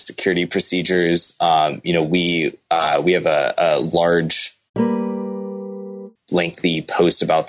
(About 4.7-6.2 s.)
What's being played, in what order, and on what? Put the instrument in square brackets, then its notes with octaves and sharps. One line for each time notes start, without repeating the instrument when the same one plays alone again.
[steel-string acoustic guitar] G3 A#3 B4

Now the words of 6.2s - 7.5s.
lengthy post about